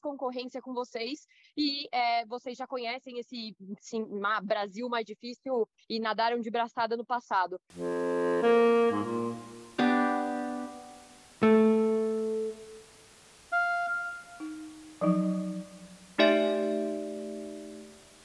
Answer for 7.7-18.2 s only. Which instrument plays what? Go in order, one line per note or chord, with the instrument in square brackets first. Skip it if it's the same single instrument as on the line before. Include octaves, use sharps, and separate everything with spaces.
[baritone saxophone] F2
A#3
G#2
A#2
[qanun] B3 D4 G4
[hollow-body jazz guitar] A3
[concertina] F5
[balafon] D#4
F3 F#3 D#4
[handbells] A3 D#4 G4 D5 E5 D7